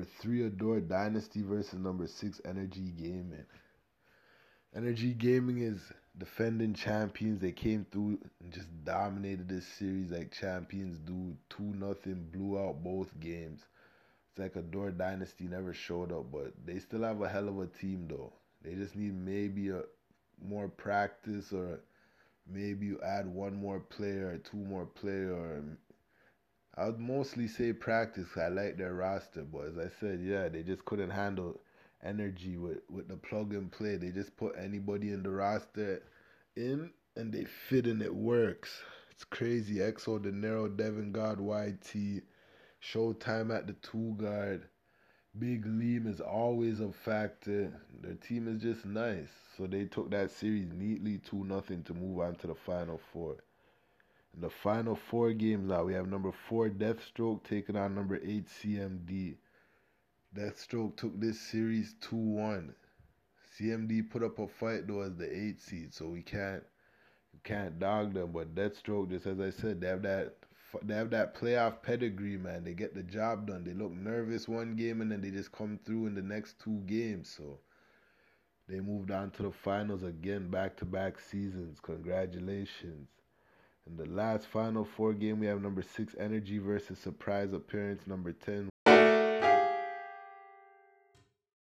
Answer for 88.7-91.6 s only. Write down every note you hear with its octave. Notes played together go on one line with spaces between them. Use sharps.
A3 F#4 G#4 A#4 D5 F#5
G4 G#4 F5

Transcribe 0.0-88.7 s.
three Adore Dynasty versus number six Energy Gaming. Energy Gaming is defending champions. They came through and just dominated this series like champions do. 2 nothing, blew out both games. It's like Adore Dynasty never showed up, but they still have a hell of a team though. They just need maybe a more practice or maybe you add one more player or two more player I would mostly say practice. I like their roster, but as I said, yeah, they just couldn't handle energy with, with the plug and play. They just put anybody in the roster in and they fit and it works. It's crazy. Exo, De Niro, Devin God, YT, Showtime at the two guard. Big Liam is always a factor. Their team is just nice. So they took that series neatly 2 nothing to move on to the final four. The final four games now, we have number four Deathstroke taking on number eight CMD. Deathstroke took this series 2 1. CMD put up a fight though as the 8 seed, so we can't can't dog them, but Deathstroke, just as I said, they have that they have that playoff pedigree, man. They get the job done. They look nervous one game and then they just come through in the next two games. So they moved on to the finals again, back to back seasons. Congratulations. In the last final four game, we have number six Energy versus surprise appearance number ten